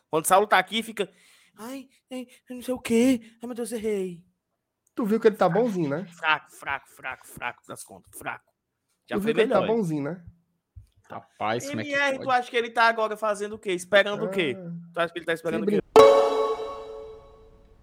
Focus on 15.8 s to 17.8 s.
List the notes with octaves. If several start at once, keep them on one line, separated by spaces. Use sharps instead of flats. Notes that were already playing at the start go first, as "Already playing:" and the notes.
A4 C#5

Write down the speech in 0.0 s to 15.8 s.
Quando o Saulo tá aqui, fica. Ai, ai, não sei o quê. Ai, meu Deus, errei. Tu viu que ele tá bonzinho, né? Fraco, fraco, fraco, fraco das contas. Fraco. Já tu foi viu que melhor. Ele tá bonzinho, né? Rapaz, como MR, é que tu acha que ele tá agora fazendo o quê? Esperando ah, o quê? Ah. Tu acha que ele tá esperando o quê?